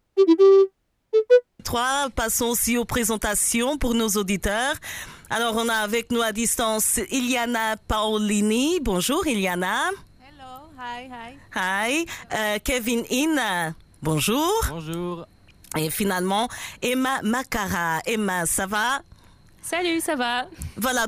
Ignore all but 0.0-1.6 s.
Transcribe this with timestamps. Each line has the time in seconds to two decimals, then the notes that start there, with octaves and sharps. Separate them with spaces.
0.17 G4
0.27 E4
0.39 G4
1.13 A4
1.30 B4